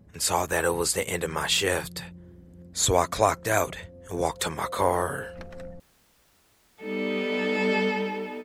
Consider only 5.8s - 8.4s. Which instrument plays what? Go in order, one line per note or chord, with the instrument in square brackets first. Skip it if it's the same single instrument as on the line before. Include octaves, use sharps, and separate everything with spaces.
[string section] G3 B3 D#4 [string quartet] A4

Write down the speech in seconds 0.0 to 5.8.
and saw that it was the end of my shift. So I clocked out and walked to my car.